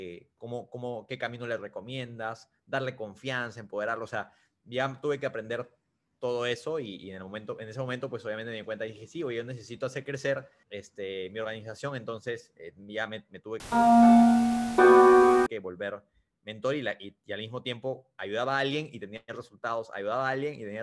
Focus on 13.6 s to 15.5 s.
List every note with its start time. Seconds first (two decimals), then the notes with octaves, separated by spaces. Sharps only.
13.72 A#3
14.02 F#5 A5
14.78 B3 F#4 D5 G5
15.22 F#4